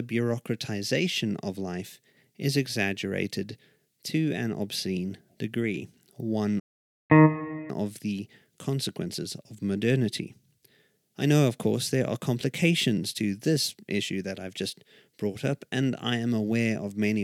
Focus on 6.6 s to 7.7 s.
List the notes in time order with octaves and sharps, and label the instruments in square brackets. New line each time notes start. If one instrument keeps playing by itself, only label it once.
[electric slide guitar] D#3